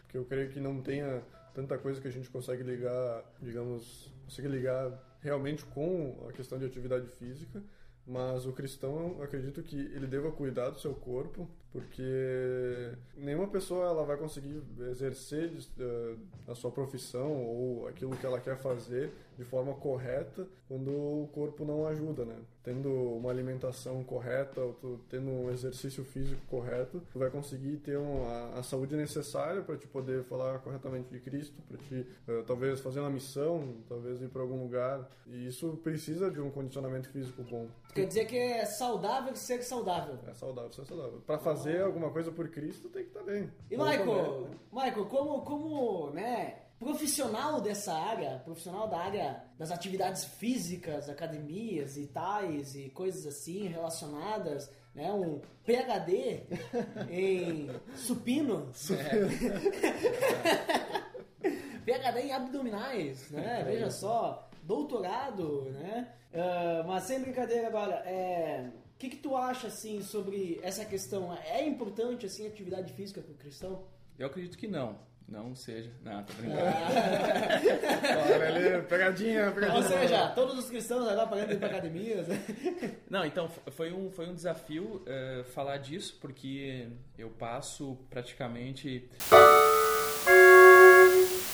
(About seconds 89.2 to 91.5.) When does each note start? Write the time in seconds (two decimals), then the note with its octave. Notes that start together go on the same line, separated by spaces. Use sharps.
89.32 A4 D5 E5 F#5 D#6 E6
90.27 F#4 C#5 F5 C#6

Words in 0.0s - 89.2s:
porque eu creio que não tenha tanta coisa que a gente consegue ligar, digamos, consegue ligar realmente com a questão de atividade física, mas o cristão, acredito que ele deva cuidar do seu corpo, porque nenhuma pessoa ela vai conseguir exercer eh, a sua profissão ou aquilo que ela quer fazer de forma correta quando o corpo não ajuda, né? Tendo uma alimentação correta, ou tu tendo um exercício físico correto, tu vai conseguir ter um, a, saúde necessária para te poder falar corretamente de Cristo, para te eh, talvez fazer uma missão, talvez ir para algum lugar. E isso precisa de um condicionamento físico bom. Quer dizer que é saudável ser saudável. É saudável, ser saudável. Para fazer alguma coisa por Cristo, tem que estar bem. E Ou Michael, comer. Michael, como, como, né, profissional dessa área, profissional da área das atividades físicas, academias e tais e coisas assim relacionadas, né, um PhD em supino, PhD em abdominais, né, veja só, doutorado, né, Ah, mas sem brincadeira agora, é... O que, que tu acha assim sobre essa questão? É importante assim atividade física para o cristão? Eu acredito que não. Não seja. Não, tô brincando. Olha ali, pegadinha, pegadinha. Ou seja, todos os cristãos agora pagando ir pra academias, né? Não, então foi um, foi um desafio eh, falar disso, porque eu passo praticamente